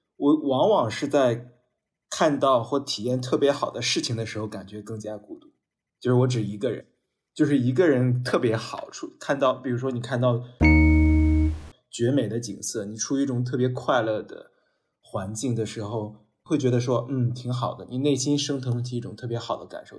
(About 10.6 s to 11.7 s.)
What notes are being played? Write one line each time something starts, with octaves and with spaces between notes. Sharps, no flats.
D#2 D#4 C#7